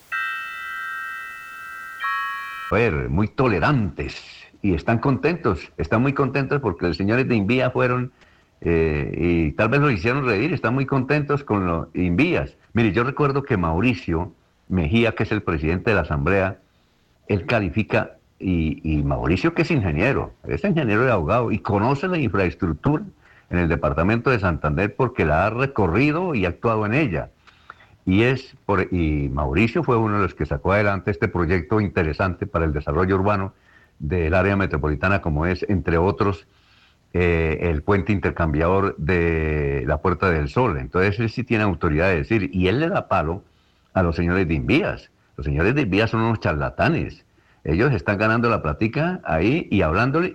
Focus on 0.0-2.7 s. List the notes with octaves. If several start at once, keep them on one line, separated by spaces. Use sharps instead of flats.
E6 F6 G6 A#6 B6 E7
C#6 E6 G#6 A#6 D7 G7